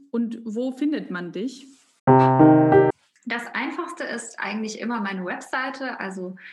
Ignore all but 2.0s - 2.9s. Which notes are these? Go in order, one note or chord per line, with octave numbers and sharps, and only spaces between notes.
C3
D#3
G4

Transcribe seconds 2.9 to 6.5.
Das einfachste ist eigentlich immer meine Webseite, also